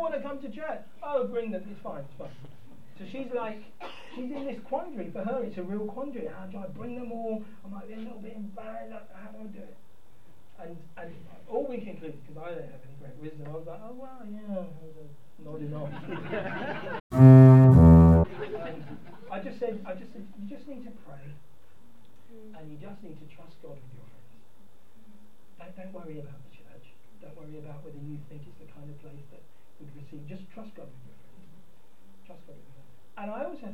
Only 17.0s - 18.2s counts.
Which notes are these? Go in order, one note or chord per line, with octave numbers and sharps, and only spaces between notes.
C3
E2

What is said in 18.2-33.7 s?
I just said, I just said, you just need to pray, and you just need to trust God with your friends. Don't, don't worry about the church. Don't worry about whether you think it's the kind of place that would receive. Just trust God with your friends. Trust God with your friends. And I also